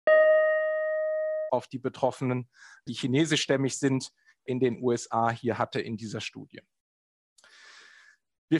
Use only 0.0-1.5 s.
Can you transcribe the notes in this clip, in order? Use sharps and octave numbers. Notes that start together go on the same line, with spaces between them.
D#5